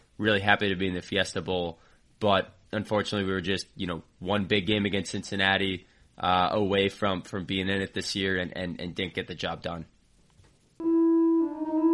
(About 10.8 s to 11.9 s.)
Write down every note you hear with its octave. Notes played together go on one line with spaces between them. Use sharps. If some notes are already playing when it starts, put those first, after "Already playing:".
Already playing: E4
D4
D#4
D#4
E4